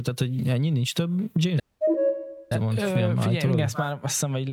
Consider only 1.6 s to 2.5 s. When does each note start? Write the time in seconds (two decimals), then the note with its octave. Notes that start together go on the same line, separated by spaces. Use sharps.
1.81 D#5
1.88 E4
1.96 C#5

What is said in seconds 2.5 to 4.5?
De, Bond film? Figyelj, ezt már azt hiszem, hogy